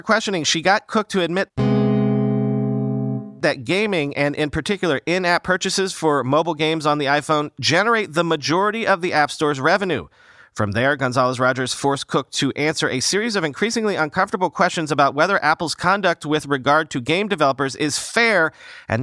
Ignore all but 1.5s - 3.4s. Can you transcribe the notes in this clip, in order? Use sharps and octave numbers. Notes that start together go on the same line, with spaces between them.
C3 G#3 B3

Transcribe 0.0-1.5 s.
questioning, she got Cook to admit